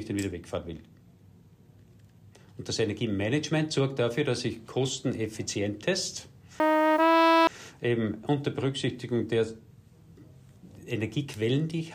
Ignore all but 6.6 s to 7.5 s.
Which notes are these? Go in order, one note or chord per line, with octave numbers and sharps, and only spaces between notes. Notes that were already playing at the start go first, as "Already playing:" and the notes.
Already playing: D#4
E4